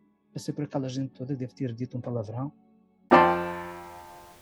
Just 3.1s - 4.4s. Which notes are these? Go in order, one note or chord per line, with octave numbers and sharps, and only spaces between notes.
F2 F3 D5 G5 A5 C6